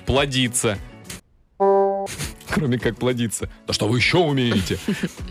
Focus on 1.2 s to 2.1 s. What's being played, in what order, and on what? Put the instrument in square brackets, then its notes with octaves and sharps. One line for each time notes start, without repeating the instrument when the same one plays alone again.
[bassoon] G3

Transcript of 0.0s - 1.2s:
плодиться.